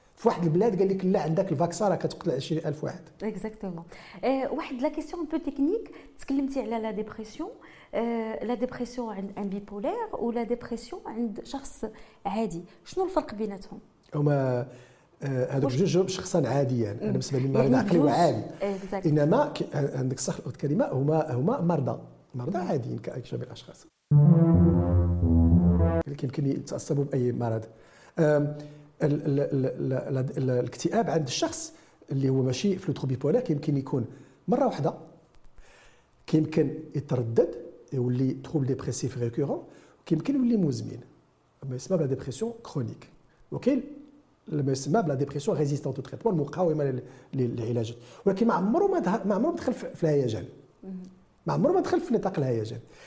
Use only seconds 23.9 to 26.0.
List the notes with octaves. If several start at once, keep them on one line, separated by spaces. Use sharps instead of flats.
D3
F3
E3
F2
F2
E2
F2
E3